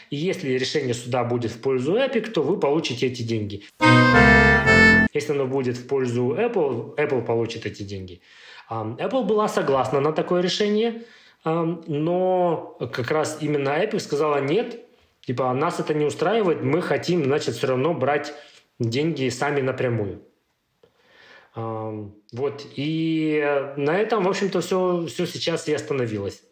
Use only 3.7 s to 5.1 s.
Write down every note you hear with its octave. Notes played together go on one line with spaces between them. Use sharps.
B2 B3 D#4 C5
C#2 G3 A3 A#3 A4
F1 G2 C3 A4